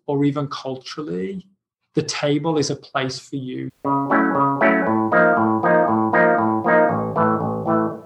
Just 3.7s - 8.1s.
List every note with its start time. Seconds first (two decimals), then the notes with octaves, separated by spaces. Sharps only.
3.85 C#3
4.10 F#3 A3 C#4 E4
4.35 C#3
4.61 F#3 A3 C#4 E4
4.87 A2
5.12 F3 A#3 D#4
5.37 A2
5.63 F3 A#3 D#4
5.88 A2
6.13 F3 A#3 D#4
6.38 A2
6.64 F3 A#3 D#4
6.89 A1
7.16 A2 E3 A3
7.40 A1
7.66 A2 E3 A3